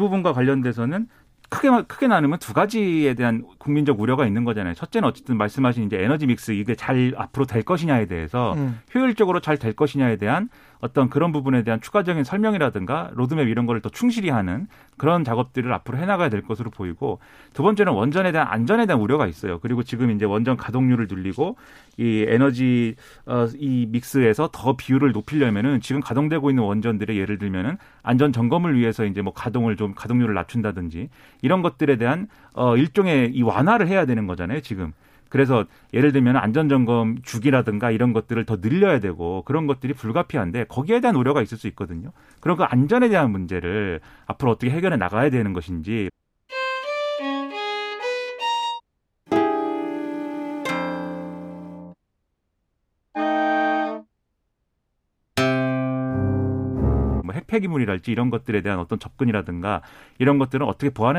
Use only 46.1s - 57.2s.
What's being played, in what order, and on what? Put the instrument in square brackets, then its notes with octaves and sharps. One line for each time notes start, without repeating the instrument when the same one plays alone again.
[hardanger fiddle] C5
D5
C#4
G#4
B4
A#5
[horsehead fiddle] D4 [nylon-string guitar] E4 G4 [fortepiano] G#4
[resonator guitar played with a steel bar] F2 C5
[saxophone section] A3 D#4 [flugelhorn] G5
[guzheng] C3
[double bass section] G1
C#2 A2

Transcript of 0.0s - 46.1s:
부분과 관련돼서는 크게 크게 나누면 두 가지에 대한 국민적 우려가 있는 거잖아요. 첫째는 어쨌든 말씀하신 이제 에너지 믹스 이게 잘 앞으로 될 것이냐에 대해서 음. 효율적으로 잘될 것이냐에 대한 어떤 그런 부분에 대한 추가적인 설명이라든가 로드맵 이런 거를 더 충실히 하는 그런 작업들을 앞으로 해나가야 될 것으로 보이고 두 번째는 원전에 대한 안전에 대한 우려가 있어요. 그리고 지금 이제 원전 가동률을 늘리고 이 에너지 어, 이 믹스에서 더 비율을 높이려면은 지금 가동되고 있는 원전들의 예를 들면은 안전 점검을 위해서 이제 뭐 가동을 좀 가동률을 낮춘다든지 이런 것들에 대한 어 일종의 이 완화를 해야 되는 거잖아요. 지금. 그래서 예를 들면 안전점검 주기라든가 이런 것들을 더 늘려야 되고 그런 것들이 불가피한데 거기에 대한 우려가 있을 수 있거든요. 그런 그 안전에 대한 문제를 앞으로 어떻게 해결해 나가야 되는 것인지